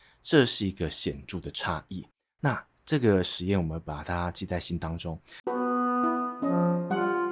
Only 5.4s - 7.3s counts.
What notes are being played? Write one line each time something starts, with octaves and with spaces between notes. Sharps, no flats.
B3 F#4 B4
E4
F3 C#4 D#5
G3 F4 F#5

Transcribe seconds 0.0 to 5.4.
这是一个显著的差异。那这个实验我们把它记在心当中。